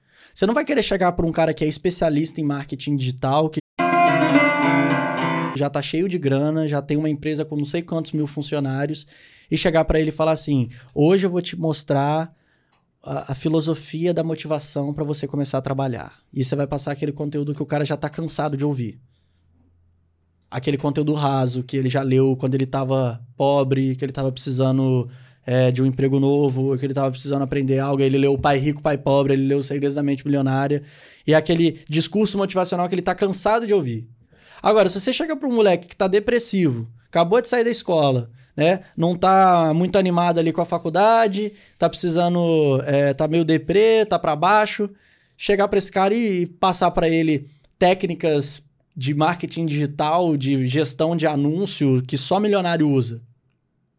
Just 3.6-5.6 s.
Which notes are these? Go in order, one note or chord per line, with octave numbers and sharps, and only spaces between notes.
F2 F4
F4
C#3 E3 E4
D#4
C#4
F2 D4
C#3 E3
F2
C3 E3